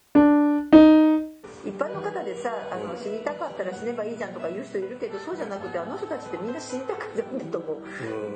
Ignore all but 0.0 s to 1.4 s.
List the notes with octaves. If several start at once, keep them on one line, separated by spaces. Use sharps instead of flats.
D4
D#4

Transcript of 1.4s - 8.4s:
一般の方でさあの死にたかったら死ねばいいじゃんとか言う人いるけどそうじゃなくてあの人たちってみんな死にたかったんだと思う、うん。